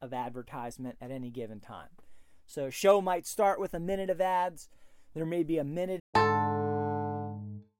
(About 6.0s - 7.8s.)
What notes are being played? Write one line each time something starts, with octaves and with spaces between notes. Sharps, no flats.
G#2 D3 A4 A5 C6 A6